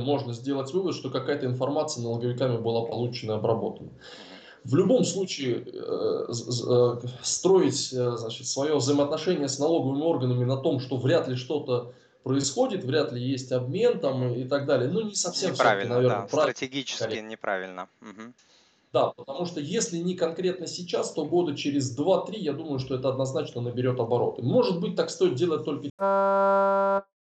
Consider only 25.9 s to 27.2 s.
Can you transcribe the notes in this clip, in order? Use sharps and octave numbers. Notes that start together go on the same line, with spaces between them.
G3